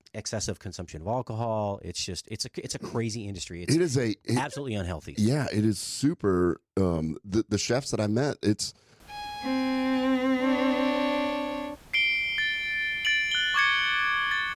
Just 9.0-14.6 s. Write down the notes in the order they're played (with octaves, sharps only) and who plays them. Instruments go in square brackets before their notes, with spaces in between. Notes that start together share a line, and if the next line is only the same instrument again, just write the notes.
[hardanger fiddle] G#5
[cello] C4
[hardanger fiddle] D4 C#5
[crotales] C7 D7 G7
A6
A6 D7 F#7
F#6 G7
C#6 D6 G#6 C#7
A6